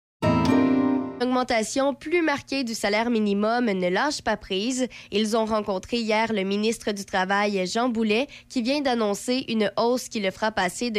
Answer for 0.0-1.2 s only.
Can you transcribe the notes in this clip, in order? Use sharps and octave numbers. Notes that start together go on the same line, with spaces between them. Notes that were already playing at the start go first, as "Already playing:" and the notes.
E2 A2 C4 E4 D#5 A#5
C4 D4 F4 G4 A#4